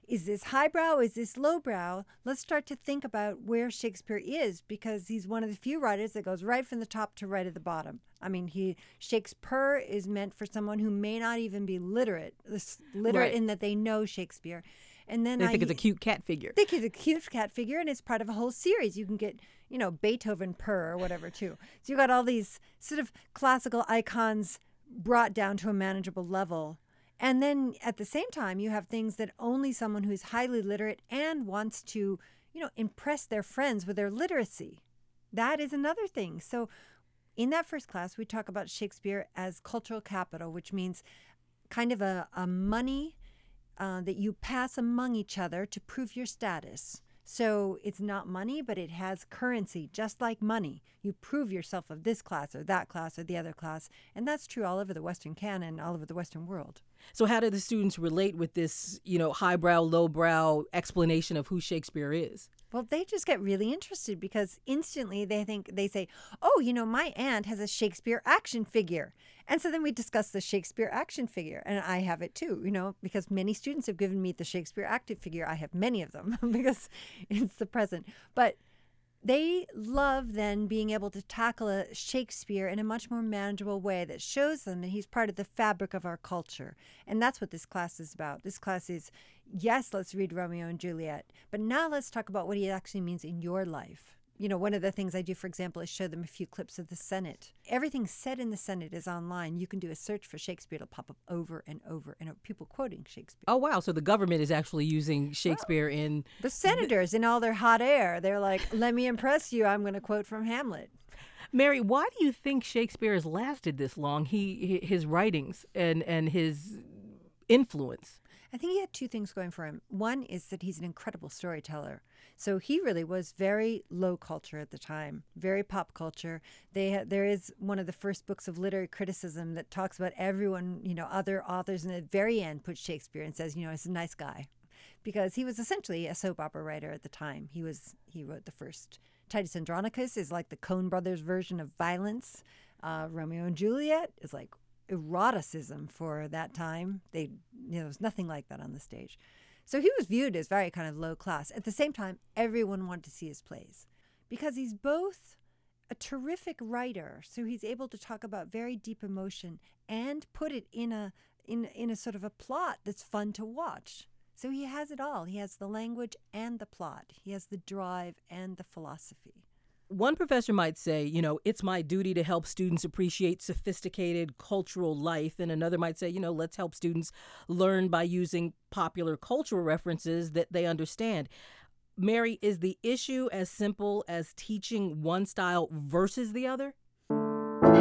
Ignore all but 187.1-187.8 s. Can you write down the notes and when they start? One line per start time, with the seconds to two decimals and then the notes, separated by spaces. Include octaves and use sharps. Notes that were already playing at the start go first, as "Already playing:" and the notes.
Already playing: D3 A3
187.62 A2 E3 A3 C#4 F4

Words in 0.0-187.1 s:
Is this highbrow? Is this lowbrow? Let's start to think about where Shakespeare is because he's one of the few writers that goes right from the top to right at the bottom. I mean, he Shakespeare is meant for someone who may not even be literate, literate Right. in that they know Shakespeare. And then They I think it's a cute cat figure. think it's a cute cat figure and it's part of a whole series. You can get, you know, Beethoven purr or whatever too. So you got all these sort of classical icons brought down to a manageable level. And then at the same time, you have things that only someone who's highly literate and wants to, you know, impress their friends with their literacy. That is another thing. So in that first class, we talk about Shakespeare as cultural capital, which means kind of a, a money uh, that you pass among each other to prove your status. So it's not money, but it has currency, just like money. You prove yourself of this class or that class or the other class. And that's true all over the Western canon, all over the Western world. So how do the students relate with this, you know, highbrow, lowbrow explanation of who Shakespeare is? Well, they just get really interested because instantly they think they say, "Oh, you know, my aunt has a Shakespeare action figure." And so then we discuss the Shakespeare action figure, and I have it too, you know, because many students have given me the Shakespeare active figure. I have many of them because it's the present. But they love then being able to tackle a Shakespeare in a much more manageable way that shows them that he's part of the fabric of our culture. And that's what this class is about. This class is yes, let's read Romeo and Juliet, but now let's talk about what he actually means in your life you know, one of the things I do, for example, is show them a few clips of the Senate. Everything said in the Senate is online. You can do a search for Shakespeare; it'll pop up over and over, and uh, people quoting Shakespeare. Oh wow! So the government is actually using Shakespeare well, in the senators in all their hot air. They're like, "Let me impress you. I'm going to quote from Hamlet." Mary, why do you think Shakespeare has lasted this long? He his writings and and his influence. I think he had two things going for him. One is that he's an incredible storyteller. So he really was very low culture at the time, very pop culture. They there is one of the first books of literary criticism that talks about everyone, you know, other authors, and at the very end puts Shakespeare and says, you know, he's a nice guy, because he was essentially a soap opera writer at the time. He was he wrote the first Titus Andronicus is like the Coen Brothers version of violence. Uh, Romeo and Juliet is like eroticism for that time. They, you know, there was nothing like that on the stage. So he was viewed as very kind of low class. At the same time, everyone wanted to see his plays because he's both a terrific writer, so he's able to talk about very deep emotion and put it in a in in a sort of a plot that's fun to watch. So he has it all. He has the language and the plot. He has the drive and the philosophy one professor might say, you know, it's my duty to help students appreciate sophisticated cultural life. And another might say, you know, let's help students learn by using popular cultural references that they understand. Mary, is the issue as simple as teaching one style versus the other?